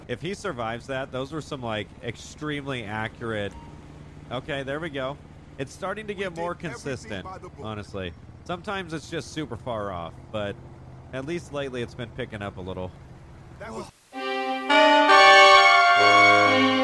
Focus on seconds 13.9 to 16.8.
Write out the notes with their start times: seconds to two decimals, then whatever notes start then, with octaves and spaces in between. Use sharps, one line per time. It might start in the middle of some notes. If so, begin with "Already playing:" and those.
14.14 C4 G4
14.70 D4 D#5
15.08 G4 D5 C#6
15.57 F5
15.98 G#2 C#6
16.49 C4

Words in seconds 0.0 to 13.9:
If he survives that, those were some, like, extremely accurate... Okay, there we go. It's starting to get more consistent, honestly. Sometimes it's just super far off, but at least lately it's been picking up a little. That was